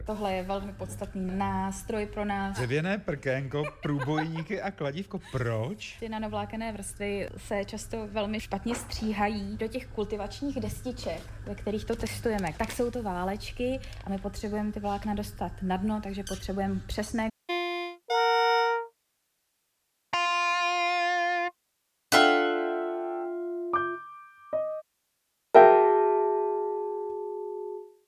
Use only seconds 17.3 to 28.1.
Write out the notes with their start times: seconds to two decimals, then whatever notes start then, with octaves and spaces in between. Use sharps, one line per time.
17.49 F4
18.10 A#4 F#5
20.14 F4
22.12 D4 F4 A4 E5 F#5 G5
23.73 D6 G6
24.53 D#5
25.55 F#4 G#4 A#4 E5 G5 A5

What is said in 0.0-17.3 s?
Tohle je velmi podstatný nástroj pro nás. Dřevěné prkénko, průbojníky a kladívko. Proč? Ty nanovlákené vrstvy se často velmi špatně stříhají do těch kultivačních destiček, ve kterých to testujeme. Tak jsou to válečky a my potřebujeme ty vlákna dostat na dno, takže potřebujeme přesné